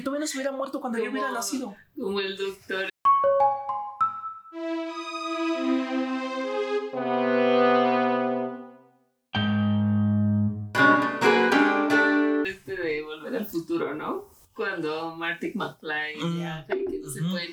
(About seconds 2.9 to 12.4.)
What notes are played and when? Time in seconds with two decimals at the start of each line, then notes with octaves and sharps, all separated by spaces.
3.05 C#6
3.24 C#5
3.40 G#5
3.69 C6
4.01 E6
4.51 E4
4.84 D#6
5.23 E4
5.53 C4
6.00 C5
6.41 G#4
6.95 C3 B3
9.35 G#2 G5
10.75 B2 G3 G#3 C#4
11.02 A3
11.21 F#3 A#3 C4 F#4 G#4 B4
11.52 G#3 C#4 D4 G4 A4 G5
11.90 A3 D4 G4 A4